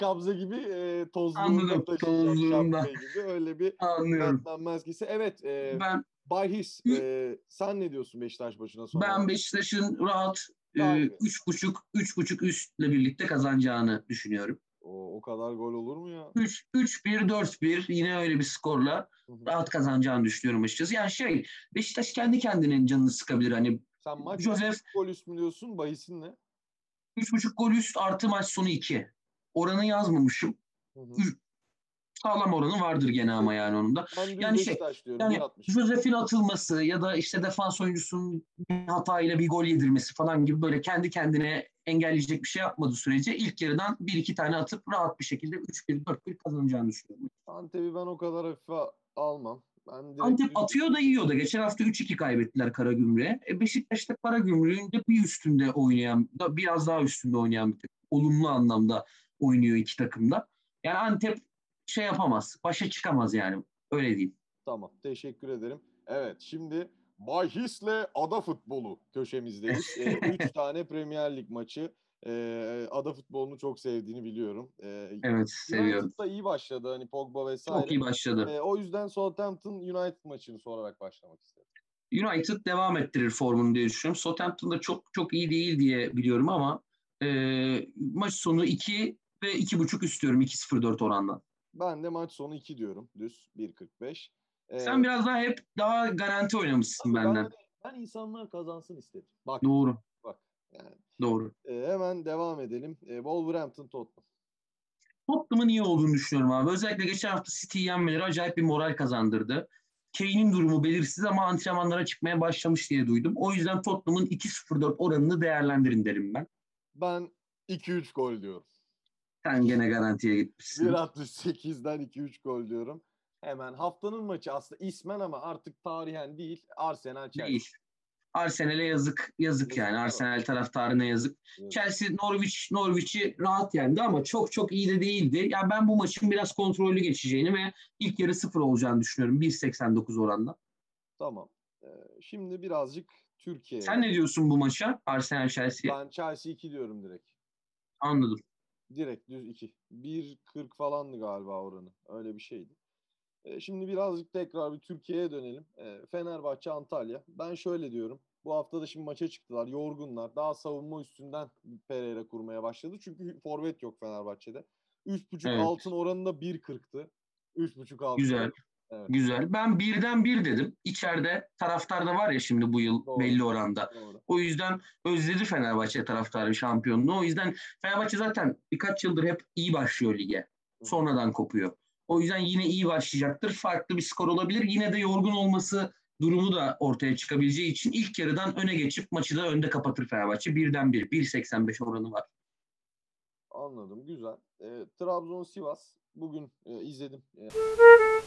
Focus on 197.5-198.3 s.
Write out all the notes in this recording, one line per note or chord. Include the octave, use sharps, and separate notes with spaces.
A4
A#4
A4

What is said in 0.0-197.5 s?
Kabze gibi e, tozluğunda taşıyacak gibi öyle bir. Batman maskesi. Evet e, Ben Bahis e, sen ne diyorsun Beşiktaş başına sonra? ben Beşiktaş'ın rahat e, üç buçuk üç buçuk üstle birlikte kazanacağını düşünüyorum. o, o kadar gol olur mu ya? 3 3 1 4 1 yine öyle bir skorla rahat kazanacağını düşünüyorum açıkçası. Yani şey Beşiktaş kendi kendinin canını sıkabilir. Hani Sen maç Joseph gol üst mü diyorsun? Bahis'in ne? 3.5 gol üst artı maç sonu 2. Oranı yazmamışım. Hı hı. Üç. Sağlam oranı vardır gene ama yani onun da. Ben Yani şey, diyorum. Yani 1.60. Josef'in atılması ya da işte defans oyuncusunun bir hatayla bir gol yedirmesi falan gibi böyle kendi kendine engelleyecek bir şey yapmadığı sürece ilk yarıdan bir iki tane atıp rahat bir şekilde 3-1 4-1 kazanacağını düşünüyorum. Antep'i ben o kadar hafife almam. Ben direkt Antep atıyor da yiyor da. Geçen hafta 3-2 kaybettiler Karagümrük'e. E Beşiktaş'ta Karagümrük'ün de bir üstünde oynayan, da biraz daha üstünde oynayan bir takım. Olumlu anlamda oynuyor iki takımda. Yani Antep şey yapamaz. Başa çıkamaz yani. Öyle diyeyim. Tamam teşekkür ederim. Evet şimdi Bahis'le ada futbolu köşemizdeyiz. Ee, üç tane Premier Lig maçı. Ee, ada futbolunu çok sevdiğini biliyorum. Ee, Evet seviyorum. United da iyi başladı hani Pogba vesaire. Çok iyi başladı. Ee, o yüzden Southampton United maçını sorarak başlamak istedim. United devam ettirir formunu diye düşünüyorum. Southampton da çok çok iyi değil diye biliyorum ama e, maç sonu 2 ve 2.5 istiyorum 2.04 orandan. Ben de maç sonu 2 diyorum. Düz 1.45. Ee, Sen biraz daha hep daha garanti oynamışsın ben, benden. ben insanlar kazansın istedim. Bak Doğru. Yani, Doğru. e, hemen devam edelim. E, Wolverhampton Tottenham. Tottenham'ın iyi olduğunu düşünüyorum abi. Özellikle geçen hafta City'yi yenmeleri acayip bir moral kazandırdı. Kane'in durumu belirsiz ama antrenmanlara çıkmaya başlamış diye duydum. O yüzden Tottenham'ın 2-0-4 oranını değerlendirin derim ben. Ben 2-3 gol diyorum. Sen gene garantiye gitmişsin. 1.68'den 2-3 gol diyorum. Hemen haftanın maçı aslında ismen ama artık tarihen değil. Arsenal Chelsea. Değil. Arsenal'e yazık yazık yani. Arsenal taraftarına yazık. Evet. Chelsea Norwich Norwich'i rahat yendi ama çok çok iyi de değildi. Ya yani ben bu maçın biraz kontrollü geçeceğini ve ilk yarı sıfır olacağını düşünüyorum 1.89 oranla. Tamam. Ee, şimdi birazcık Türkiye. Sen ne diyorsun bu maça? Arsenal Chelsea'ye. Ben Chelsea 2 diyorum direkt. Anladım. Direkt düz 2. 1.40 falandı galiba oranı. Öyle bir şeydi. Ee, şimdi birazcık tekrar bir Türkiye'ye dönelim. Ee, Fenerbahçe Antalya. Ben şöyle diyorum. Bu hafta da şimdi maça çıktılar. Yorgunlar. Daha savunma üstünden Pereira kurmaya başladı. Çünkü forvet yok Fenerbahçe'de. 3.5 Evet. altın oranı da 1.40'tı. 3.5 altın. Güzel. Evet. Güzel. Ben birden bir dedim. İçeride taraftar da var ya şimdi bu yıl Doğru. belli oranda. Doğru. O yüzden özledi Fenerbahçe taraftarı şampiyonluğu. O yüzden Fenerbahçe zaten birkaç yıldır hep iyi başlıyor lige. Sonradan kopuyor. O yüzden yine iyi başlayacaktır. Farklı bir skor olabilir. Yine de yorgun olması durumu da ortaya çıkabileceği için ilk yarıdan öne geçip maçı da önde kapatır Fenerbahçe. Birden bir. 1.85 oranı var. Anladım. Güzel. E, Trabzon-Sivas. Bugün e, izledim e,